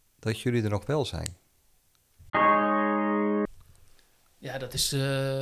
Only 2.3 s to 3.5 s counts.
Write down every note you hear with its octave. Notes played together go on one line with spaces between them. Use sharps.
G#3 D#4 G#4 C#5